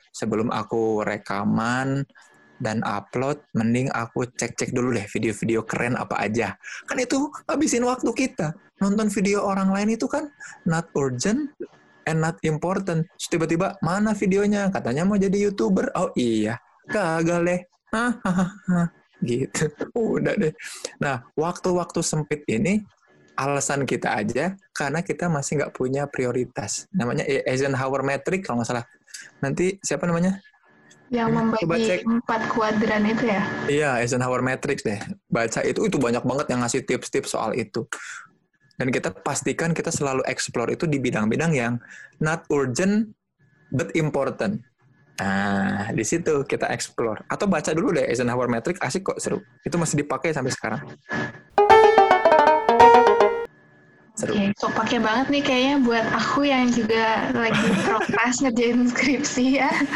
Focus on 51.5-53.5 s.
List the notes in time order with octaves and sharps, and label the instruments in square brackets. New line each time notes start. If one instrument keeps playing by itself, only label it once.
[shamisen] G#4
[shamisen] G4 [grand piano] A4
[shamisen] G#4
G4
F#4
E4
D#4
D4
D#4
A#3
[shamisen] B3 [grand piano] A#4
[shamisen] B3
G#3
G#3